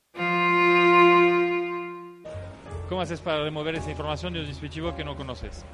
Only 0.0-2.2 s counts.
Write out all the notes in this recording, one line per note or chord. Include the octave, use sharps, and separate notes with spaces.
F3 F4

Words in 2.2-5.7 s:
¿cómo haces para remover esa información de un dispositivo que no conoces?